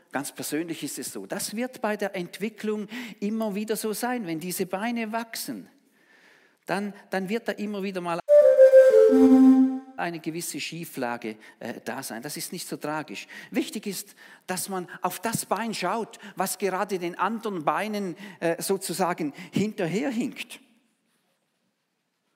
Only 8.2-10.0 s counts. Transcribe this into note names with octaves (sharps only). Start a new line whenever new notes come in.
D5
C5
C5
C5
A4
C4
C4